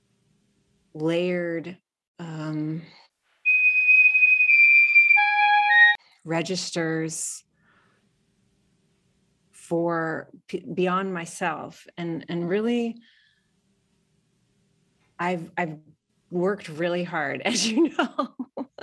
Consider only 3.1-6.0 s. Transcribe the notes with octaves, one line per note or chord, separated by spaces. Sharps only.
D#7
D7
G#5
A#6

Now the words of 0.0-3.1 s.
layered um,